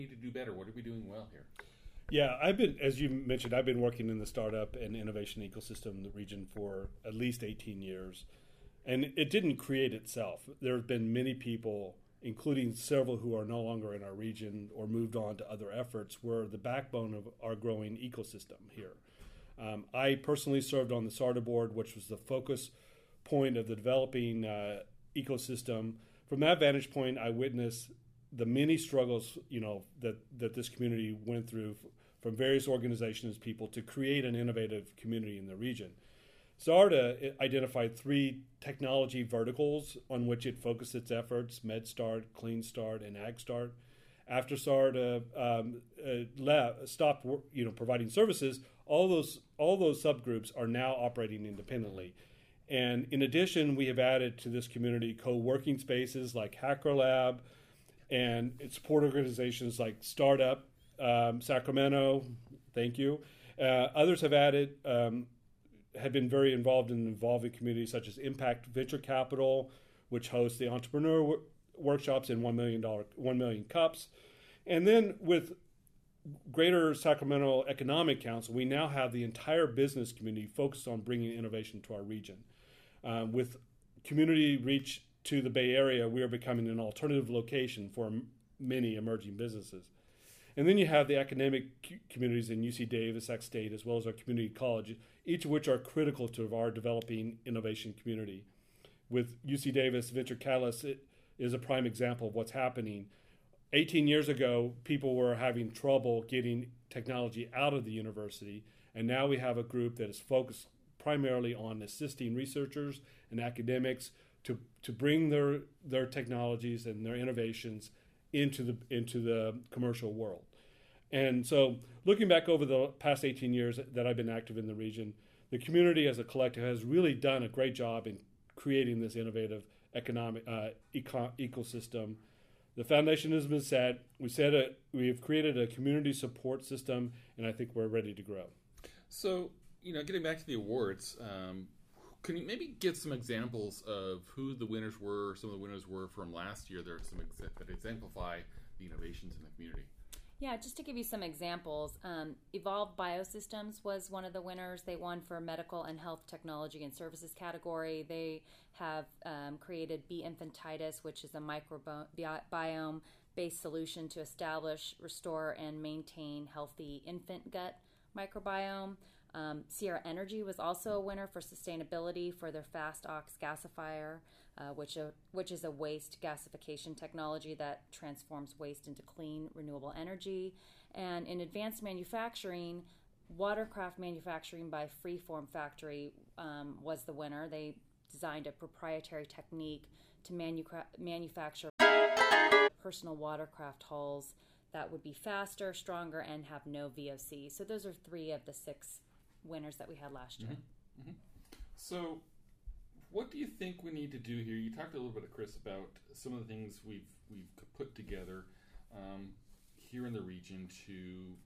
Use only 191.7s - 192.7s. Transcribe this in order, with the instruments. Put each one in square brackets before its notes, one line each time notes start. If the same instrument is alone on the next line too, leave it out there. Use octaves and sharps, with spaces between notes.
[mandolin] D#4 E4 G#4 F5
A4 C5 B5
D#4 F4 G#4
D4 G#4 B5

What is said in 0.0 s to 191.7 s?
need to do better? What are we doing well here? Yeah, I've been, as you mentioned, I've been working in the startup and innovation ecosystem in the region for at least 18 years. And it didn't create itself. There have been many people, including several who are no longer in our region or moved on to other efforts, were the backbone of our growing ecosystem here. Um, I personally served on the SARTA board, which was the focus point of the developing uh, ecosystem. From that vantage point, I witnessed the many struggles you know that that this community went through from various organizations people to create an innovative community in the region. SARTA identified three technology verticals on which it focused its efforts: MedStart, CleanStart, and AgStart. After SARTA um, uh, left, stopped, you know, providing services, all those all those subgroups are now operating independently. And in addition, we have added to this community co-working spaces like Hacker Lab, and support organizations like Startup um, Sacramento. Thank you. Uh, others have added um, have been very involved in involving communities such as Impact Venture Capital, which hosts the entrepreneur w- workshops and one million dollar one million cups, and then with Greater Sacramento Economic Council, we now have the entire business community focused on bringing innovation to our region. Um, with community reach to the Bay Area, we are becoming an alternative location for many emerging businesses. And then you have the academic communities in UC Davis, Sac State, as well as our community college, each of which are critical to our developing innovation community. With UC Davis, Venture Catalyst is a prime example of what's happening. 18 years ago, people were having trouble getting technology out of the university, and now we have a group that is focused primarily on assisting researchers and academics to to bring their their technologies and their innovations into the into the commercial world. And so, looking back over the past 18 years that I've been active in the region, the community as a collective has really done a great job in creating this innovative economic uh, eco- ecosystem. The foundation has been set. We said it. We've created a community support system, and I think we're ready to grow. So, you know, getting back to the awards, um, can you maybe give some examples of who the winners were, some of the winners were from last year? Are some ex- that exemplify the innovations in the community. Yeah, just to give you some examples, um, Evolve Biosystems was one of the winners. They won for medical and health technology and services category. They have um, created B infantis, which is a microbiome based solution to establish, restore, and maintain healthy infant gut microbiome. Um, Sierra Energy was also a winner for sustainability for their FastOx gasifier, uh, which, a, which is a waste gasification technology that transforms waste into clean, renewable energy. And in advanced manufacturing, Watercraft Manufacturing by Freeform Factory um, was the winner. They designed a proprietary technique to manu- manufacture